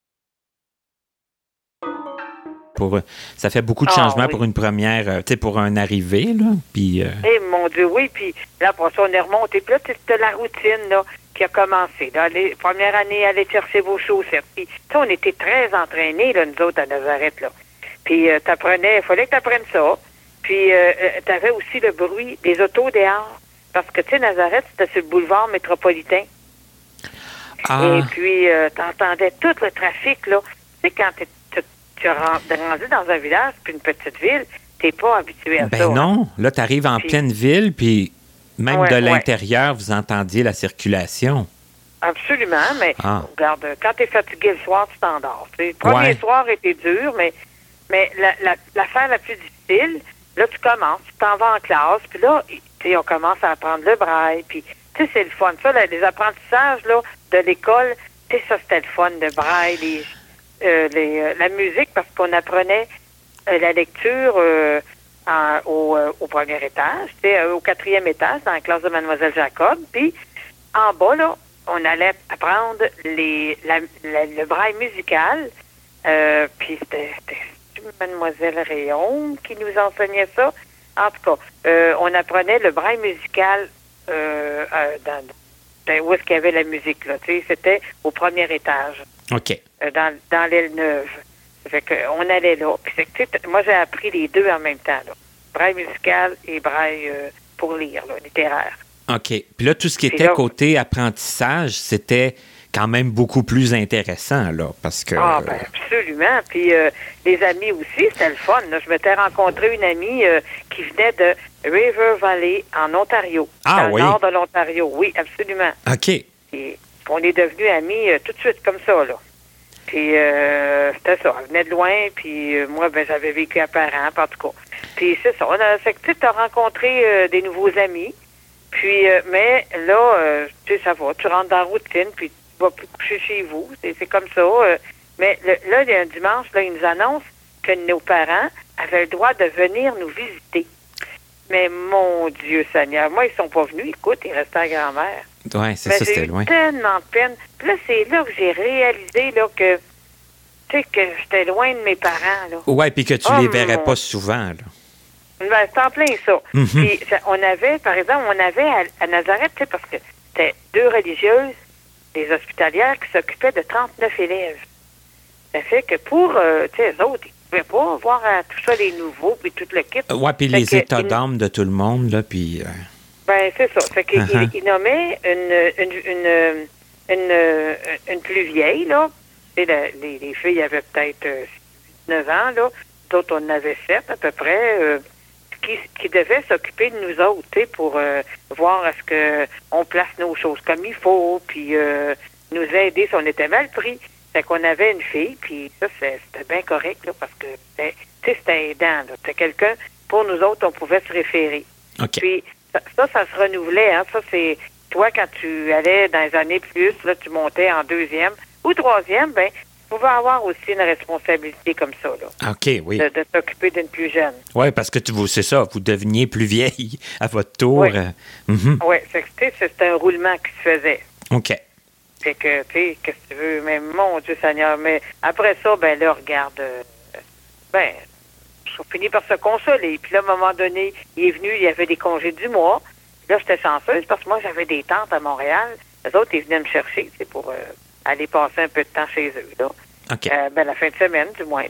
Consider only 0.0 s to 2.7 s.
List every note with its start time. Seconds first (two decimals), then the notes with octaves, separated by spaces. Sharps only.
1.82 D4 E4 B4 D6 D#6
1.94 D#4
2.06 C#4 C#6
2.18 G5 A5 E6
2.46 D#4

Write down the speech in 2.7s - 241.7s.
pour ça fait beaucoup de Ah, changements oui. pour une première euh, tu sais pour un arrivé là puis Eh mon Dieu, oui, puis là, pour ça, on est remonté. Puis là, c'était la routine là, qui a commencé. Là, les, première année, aller chercher vos chaussettes. Puis, on était très entraînés, là, nous autres, à Nazareth, là. Puis, euh, t'apprenais, il fallait que t'apprennes ça. Puis, euh, euh, t'avais aussi le bruit des autos dehors. Parce que, tu sais, Nazareth, c'était sur le boulevard métropolitain. ah Et puis, euh, t'entendais tout le trafic, là. Tu sais, quand t'es- tu rendu dans un village puis une petite ville, t'es pas habitué à ça. ben hein. non là tu arrives en Puis- pleine ville puis même Ouais, de ouais. l'intérieur vous entendiez la circulation Absolument, mais Ah. regarde, quand tu es fatigué le soir, tu t'endors. Le premier Ouais. soir était dur, mais, mais la- la- l'affaire la, plus difficile, là, tu commences, tu t'en vas en classe, puis là, on commence à apprendre le braille, puis tu sais, c'est le fun. Ça, là, les apprentissages là, de l'école, tu sais, ça, c'était le fun, le braille, les, euh, les, euh, la musique, parce qu'on apprenait euh, la lecture euh, en- au, euh, au premier étage, euh, au quatrième étage, dans la classe de Mademoiselle Jacob, puis en bas, là, on allait apprendre les, la- la- le braille musical. Euh, puis c'était Mademoiselle Rayon qui nous enseignait ça. En tout cas, euh, on apprenait le braille musical euh, dans, dans- où est-ce qu'il y avait la musique. C'était au premier étage, OK dans, dans l'aile neuve. Ça fait que, on allait là. Puis c'est que, moi, j'ai appris les deux en même temps. Là. Braille musical et braille euh, pour lire, là, littéraire. OK puis là tout ce qui Puis était là- côté apprentissage c'était quand même beaucoup plus intéressant là parce que Ah, ben absolument. Puis euh, les amis aussi, c'était le fun. là. Je m'étais rencontré une amie euh, qui venait de River Valley, en Ontario. Ah, dans oui. le nord de l'Ontario. Oui, absolument. OK Et on est devenus amis euh, tout de suite comme ça, là. Puis euh, c'était ça. Elle venait de loin, puis euh, moi, ben, j'avais vécu à Parent, en tout cas. Puis c'est ça. On fait que tu as rencontré euh, des nouveaux amis. Puis, euh, mais là, euh, tu sais, ça va. Tu rentres dans la routine, puis tu vas plus coucher chez vous. C'est comme ça. euh. mais le- là, il y a un dimanche, là, ils nous annoncent que nos parents avaient le droit de venir nous visiter. Mais mon Dieu Seigneur, moi, ils sont pas venus. Écoute, ils restaient à grand-mère. Ouais c'est ça j'ai c'était loin tellement de peine. Puis là, c'est là que j'ai réalisé là, que, tu sais, que j'étais loin de mes parents. Là. ouais puis que tu Oh, les verrais mon- pas souvent là Ben, c'est en plein ça. Mhm. Puis ça- on avait, par exemple, on avait à, à Nazareth, tu sais, parce que c'était deux religieuses, des hospitalières, qui s'occupaient de 39 élèves. Ça fait que pour, euh, tu sais, eux autres, ils pouvaient pas voir euh, tout ça, les nouveaux, puis tout le kit. ouais puis les que états d'âme de tout le monde là puis euh, Ben, c'est ça. Fait qu'il Uh-huh. il- nommait une, une, une, une, une plus vieille, là. La- les, les filles avaient peut-être euh, 9 ans, là. D'autres, on en avait 7 à peu près. euh, qui, qui devait s'occuper de nous autres, tu sais, pour euh, voir est-ce que on place nos choses comme il faut, puis euh, nous aider si on était mal pris. Fait qu'on avait une fille, puis ça, c'était bien correct, là, parce que, c'était- tu sais, c'était aidant, là. C'était quelqu'un, pour nous autres, on pouvait se référer. Puis ça, ça, ça se renouvelait. Hein? Ça, c'est toi, quand tu allais dans les années plus, là, tu montais en deuxième ou troisième, ben, tu pouvais avoir aussi une responsabilité comme ça, là, OK oui de, de t'occuper d'une plus jeune. Ouais, parce que tu c'est ça, vous deveniez plus vieille à votre tour. Oui. Oui, c'est que, tu sais, c'était un roulement qui se faisait. OK. Fait que, tu sais, qu'est-ce que tu veux? Mais mon Dieu Seigneur, mais après ça, ben là, regarde, euh, ben, on finit par se consoler. Puis là, à un moment donné, il est venu, il y avait des congés du mois. Là, j'étais chanceuse parce que moi, j'avais des tantes à Montréal. Les autres, ils venaient me chercher, pour euh, aller passer un peu de temps chez eux, là. OK. Euh, ben, la fin de semaine, du moins.